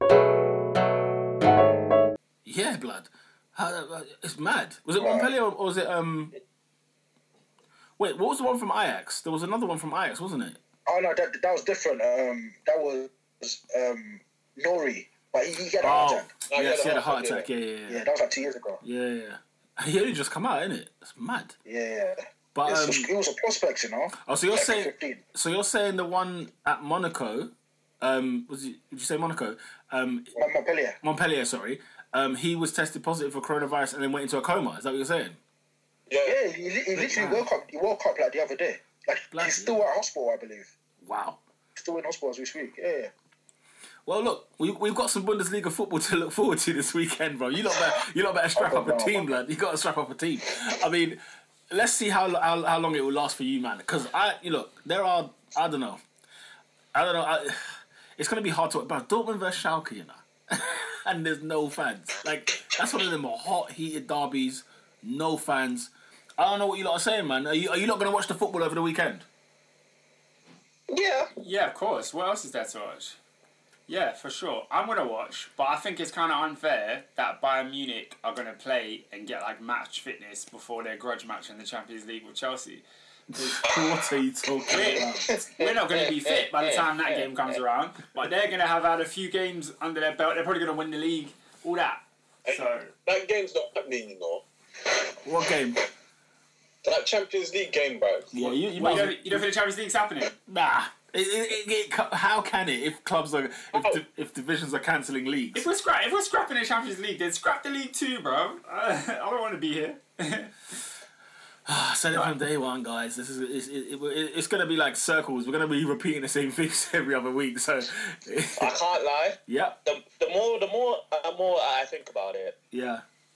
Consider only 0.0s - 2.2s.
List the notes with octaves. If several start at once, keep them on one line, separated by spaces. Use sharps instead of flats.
C#5
B2 F#3 A3 G#4 B4
B2 F#3 A3
G#2 D#3 A3 F#5
C#5 E5
C#5 E5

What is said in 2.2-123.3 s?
Yeah, blood. How, uh, it's mad. Was it Right. Montpellier or, or was it um? Wait, what was the one from Ajax? There was another one from Ajax, wasn't it? Oh no, that that was different. Um, that was um Nouri, but he, he had a heart Oh, attack. Oh, yes, yeah, he had a heart heart attack. attack, Yeah, yeah, yeah. Yeah, that was like two years ago. Yeah, yeah. He only just come out, innit? it? It's mad. Yeah, But um, it was a prospect, you know. oh, so you're Like saying 15. so you're saying the one at Monaco, um, was it, did you say Monaco? Um, Montpellier. Montpellier, sorry. Um, he was tested positive for coronavirus and then went into a coma. Is that what you're saying? Yeah. Yeah, he, li- he literally woke up. He woke up like the other day. Like Bloody he's still at hospital, I believe. Wow. Still in hospital as we speak. Yeah. Well, look, we, we've got some Bundesliga football to look forward to this weekend, bro. You lot better, you lot better strap up a team, lad. You got to strap up a team. I mean, let's see how how, how long it will last for you, man. Because I, you look, there are, I don't know, I don't know. I, it's gonna be hard to, but Dortmund versus Schalke, you know, and there's no fans. Like that's one of them hot heated derbies, no fans. I don't know what you lot are saying, man. Are you are you not gonna watch the football over the weekend? Yeah. Yeah, of course. What else is there to watch? Yeah, for sure. I'm gonna watch, but I think it's kind of unfair that Bayern Munich are gonna play and get like match fitness before their grudge match in the Champions League with Chelsea. 'Cause What are you talking We're, about? we're not going to be fit by the time that game comes around, but they're going to have had a few games under their belt. They're probably going to win the league, all that. So That game's not happening, you know. What game? That Champions League game, bro. Yeah, you, you Well, you, don't, you don't think the Champions League's happening? Nah. It, it, it, it, how can it if clubs are if, di- if divisions are cancelling leagues? If we're scrap, if we're scrapping the Champions League, then scrap the league too, bro. Uh, I don't want to be here. I said it from day one, guys. This is it's, it, it, it's going to be like circles. We're going to be repeating the same things every other week. So, I can't lie. Yeah. The, the more the more uh, more I think about it, yeah,